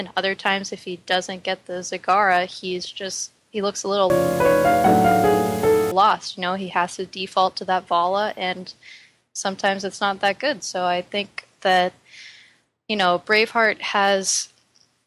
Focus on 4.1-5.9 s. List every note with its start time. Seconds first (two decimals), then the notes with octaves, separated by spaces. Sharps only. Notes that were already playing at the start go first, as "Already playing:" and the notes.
Already playing: C#3 F3 F4 C#5 D5
4.40 B4
4.45 C#5
4.65 F5
4.84 A2 F#3 A3 D4 F#5
5.04 F5
5.24 G#4
5.63 A4